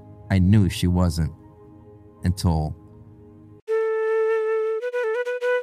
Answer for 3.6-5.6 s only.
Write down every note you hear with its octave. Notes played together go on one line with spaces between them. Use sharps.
A4
B4
B4
A4
B4
B4
B4